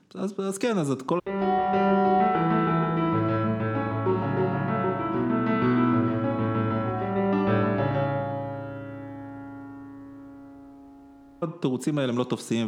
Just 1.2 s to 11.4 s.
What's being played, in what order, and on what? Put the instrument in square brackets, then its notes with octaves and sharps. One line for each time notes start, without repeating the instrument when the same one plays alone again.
[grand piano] G3
F#4
G3
G3
F#4
F#4
A3
E3
A3
E3
E3
E4
A2
A2
A2
A2
C#4
A2
F#3
C#3
F#3
C#3
A3
F#3
E4
B2
A3
A3
B2
E4
A2
A2
C#4
A2
A2
A2
F#4
G3
G3
D4
A2
A2
C#3
C#3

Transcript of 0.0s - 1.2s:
אז, אז כן, אז כל